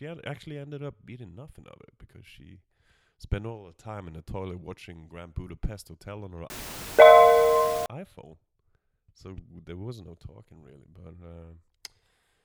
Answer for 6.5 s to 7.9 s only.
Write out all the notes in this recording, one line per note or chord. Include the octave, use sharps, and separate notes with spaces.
A#4 D#5 F5 C6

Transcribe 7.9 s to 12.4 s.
iPhone. So there was no talking really, but. Uh,